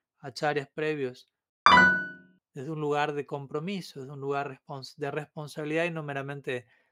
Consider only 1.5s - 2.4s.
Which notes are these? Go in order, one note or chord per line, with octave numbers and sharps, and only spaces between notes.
D6
B5
F#6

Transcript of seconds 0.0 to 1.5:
acharyas previos